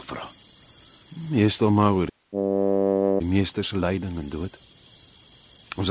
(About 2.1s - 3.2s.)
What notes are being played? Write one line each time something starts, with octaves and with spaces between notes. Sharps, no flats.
G2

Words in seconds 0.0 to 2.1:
vra. Meestal maar oor